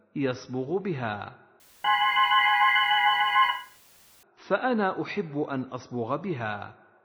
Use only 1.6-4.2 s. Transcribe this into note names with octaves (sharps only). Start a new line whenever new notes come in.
G#5 B5 C6 F#6